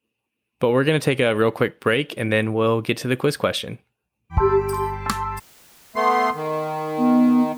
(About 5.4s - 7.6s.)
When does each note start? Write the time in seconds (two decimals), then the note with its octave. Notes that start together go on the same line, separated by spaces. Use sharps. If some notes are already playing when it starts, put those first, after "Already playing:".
5.96 A3 B3 C6
6.35 D#3
6.98 B3